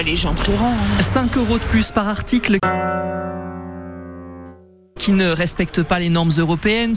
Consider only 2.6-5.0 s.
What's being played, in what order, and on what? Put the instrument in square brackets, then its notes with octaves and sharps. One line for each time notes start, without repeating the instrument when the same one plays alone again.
[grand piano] F2 [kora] F#3 [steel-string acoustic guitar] D5 [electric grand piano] E6 F#6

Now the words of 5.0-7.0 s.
qui ne respecte pas les normes européennes